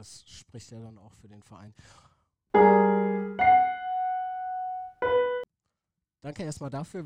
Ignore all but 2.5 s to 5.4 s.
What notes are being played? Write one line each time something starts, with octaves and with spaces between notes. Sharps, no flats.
G3 G#3 G#4 A#4
F#5 C7
B4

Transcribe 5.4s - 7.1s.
Danke erstmal dafür.